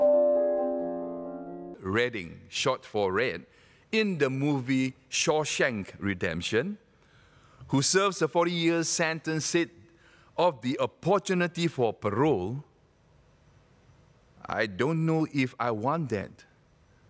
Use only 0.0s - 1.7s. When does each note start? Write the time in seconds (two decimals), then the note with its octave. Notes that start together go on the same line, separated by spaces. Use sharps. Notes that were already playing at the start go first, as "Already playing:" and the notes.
Already playing: C4 D4 A4
0.13 F4
0.35 G#4
0.57 C4
0.79 F3
1.02 A3
1.24 C#4
1.46 F3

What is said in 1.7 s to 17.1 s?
Redding, short for Red, in the movie Shawshank Redemption, who serves a 40 year sentence, said of the opportunity for parole, I don't know if I want that.